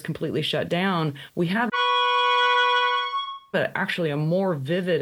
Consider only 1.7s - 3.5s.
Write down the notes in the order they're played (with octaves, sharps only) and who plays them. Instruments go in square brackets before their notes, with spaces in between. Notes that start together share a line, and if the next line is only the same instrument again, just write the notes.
[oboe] B4 [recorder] C#6